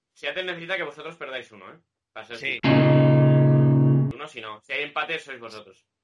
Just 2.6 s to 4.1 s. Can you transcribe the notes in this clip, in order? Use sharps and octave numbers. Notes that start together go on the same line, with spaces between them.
A#2 C#3 D#4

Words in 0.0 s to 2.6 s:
Seattle necesita que vosotros perdáis uno, ¿eh? Para ser Sí.